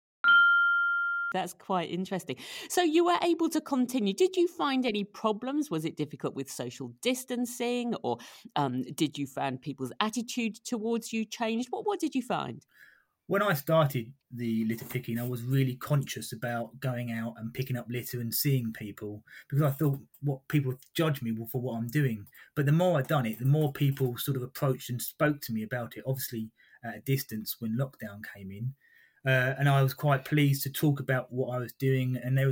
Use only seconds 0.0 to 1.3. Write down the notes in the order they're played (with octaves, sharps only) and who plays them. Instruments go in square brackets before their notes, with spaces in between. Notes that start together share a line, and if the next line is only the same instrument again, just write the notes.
[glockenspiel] F6 G7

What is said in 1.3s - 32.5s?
That's quite interesting. So you were able to continue. Did you find any problems? Was it difficult with social distancing, or um, did you find people's attitude towards you changed? What what did you find? When I started the litter picking, I was really conscious about going out and picking up litter and seeing people because I thought what people judge me for what I'm doing. But the more I'd done it, the more people sort of approached and spoke to me about it, obviously at a distance when lockdown came in. Uh, and I was quite pleased to talk about what I was doing, and they